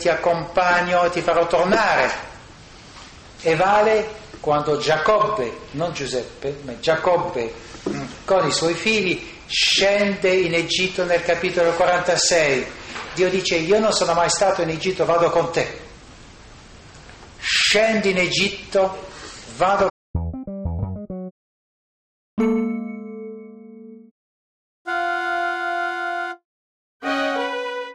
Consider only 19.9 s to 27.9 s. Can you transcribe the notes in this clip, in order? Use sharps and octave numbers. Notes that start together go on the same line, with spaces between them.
E2
C4
G3
E2
F#2
G#3
F#3
G#3 A#3 A4 C#7
F4 F5 F#5
C#4 D#5 F#5 G5
B4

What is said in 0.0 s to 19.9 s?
ti accompagno, ti farò tornare. E vale quando Giacobbe, non Giuseppe, ma Giacobbe con i suoi figli scende in Egitto nel capitolo 46. Dio dice io non sono mai stato in Egitto, vado con te. Scendi in Egitto, vado